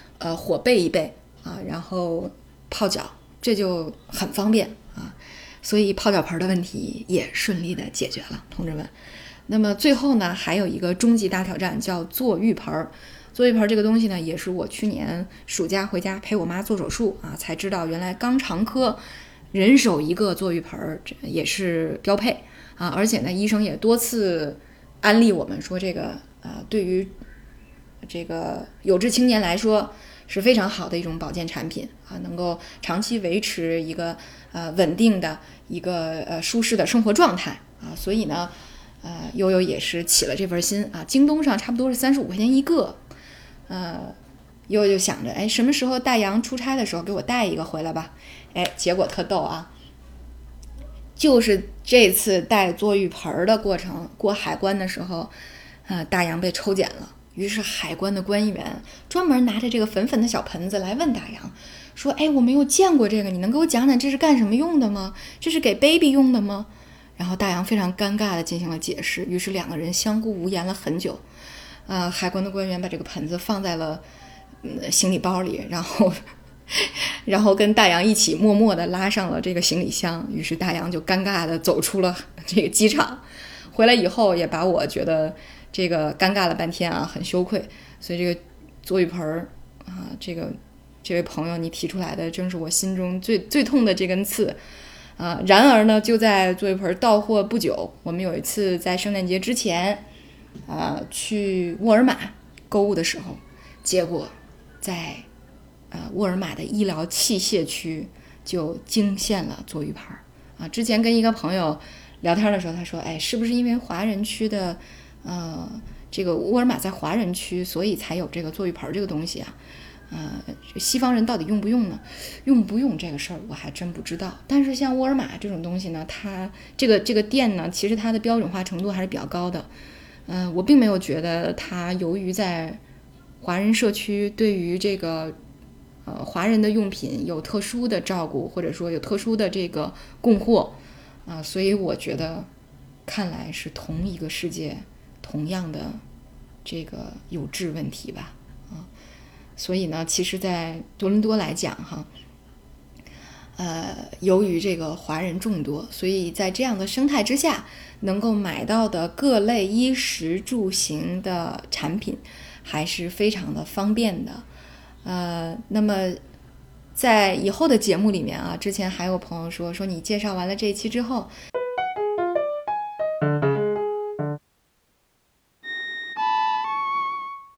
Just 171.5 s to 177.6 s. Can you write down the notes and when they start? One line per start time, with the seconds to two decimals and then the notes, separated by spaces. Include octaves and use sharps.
171.54 B4
171.78 F#5
171.96 G#4
172.18 F4
172.35 D5
172.68 G#5
172.99 D#5
173.21 D3
173.42 C#3
173.55 G#3
173.76 G#4
174.19 D3
175.65 A#6
176.17 A5 B5
176.67 C#6